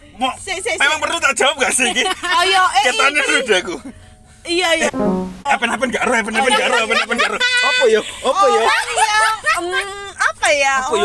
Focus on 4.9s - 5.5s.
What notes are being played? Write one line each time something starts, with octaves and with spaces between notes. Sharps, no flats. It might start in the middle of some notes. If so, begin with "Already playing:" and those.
C4
G#3
F#3